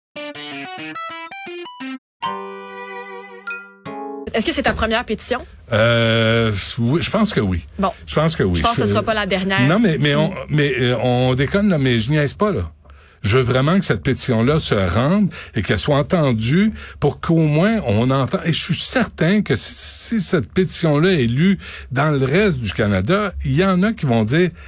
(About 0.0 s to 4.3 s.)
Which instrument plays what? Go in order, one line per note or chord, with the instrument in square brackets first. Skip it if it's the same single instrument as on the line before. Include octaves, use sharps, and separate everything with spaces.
[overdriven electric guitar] D4
D3
C#3
F#4
D#3
E5
E4
G5
F4
B5
C4
[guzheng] G3 F#5 [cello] G4 B4 [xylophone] A#5 C6
[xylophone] F6 D#7
[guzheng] G#3 A3 C#4